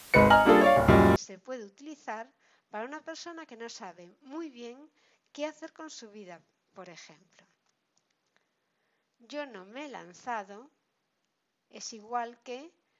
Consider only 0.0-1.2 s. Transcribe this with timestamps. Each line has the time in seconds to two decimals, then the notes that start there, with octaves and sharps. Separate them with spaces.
0.14 G#1 G#3 B4 C#7
0.30 D#5 G#5 A#5 F6 F#7
0.45 G3 A#3 D4 F4 G#4 A4
0.61 C#5 D5 F5
0.76 D1
0.88 F#2 A#2 G3 G#3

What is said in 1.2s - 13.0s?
se puede utilizar para una persona que no sabe muy bien qué hacer con su vida, por ejemplo. Yo no me he lanzado es igual que